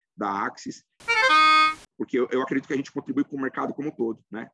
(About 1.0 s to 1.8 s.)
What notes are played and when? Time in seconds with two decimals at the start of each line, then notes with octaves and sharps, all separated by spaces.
1.09 A#4
1.15 A4
1.22 C5
1.29 D#4